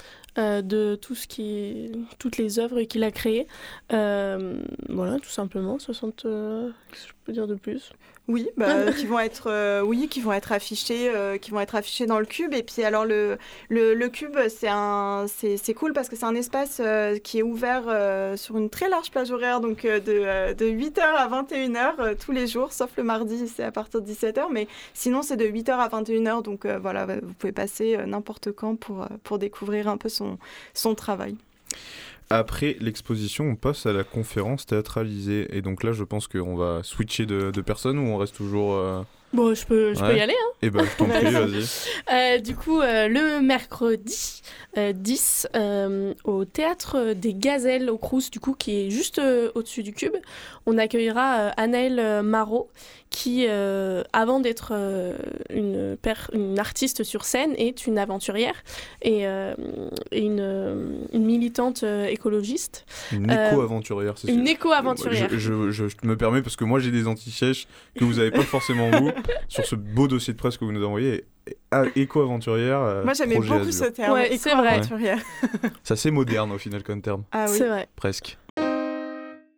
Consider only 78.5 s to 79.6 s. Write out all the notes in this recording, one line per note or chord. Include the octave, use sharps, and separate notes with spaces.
C4 D#4